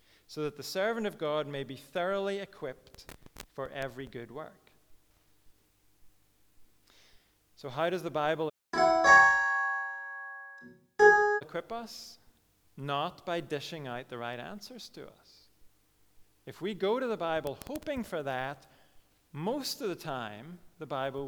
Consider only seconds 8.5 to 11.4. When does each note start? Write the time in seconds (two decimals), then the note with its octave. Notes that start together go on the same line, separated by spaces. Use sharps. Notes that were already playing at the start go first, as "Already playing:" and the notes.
8.74 E4 F#5
9.04 C#5 G5 A#5 C#6
11.00 G#4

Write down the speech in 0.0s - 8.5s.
so that the servant of God may be thoroughly equipped for every good work. So, how does the Bible